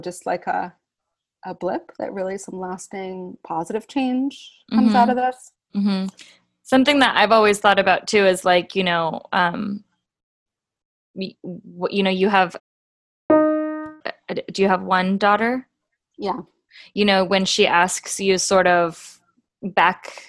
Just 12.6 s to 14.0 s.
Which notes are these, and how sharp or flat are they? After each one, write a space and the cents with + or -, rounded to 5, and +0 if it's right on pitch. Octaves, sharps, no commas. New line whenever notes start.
D#4 -15